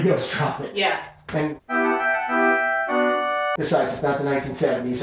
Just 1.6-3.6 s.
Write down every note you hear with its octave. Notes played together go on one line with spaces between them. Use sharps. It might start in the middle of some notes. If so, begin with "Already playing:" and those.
B3 E4 G4 E5 G5
F#5 A5
E5 G5
F#5 A5
B3 E4 G4 E5 G5
B3 D4 F#4 D5 F#5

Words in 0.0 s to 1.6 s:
knows drop it. Yeah. And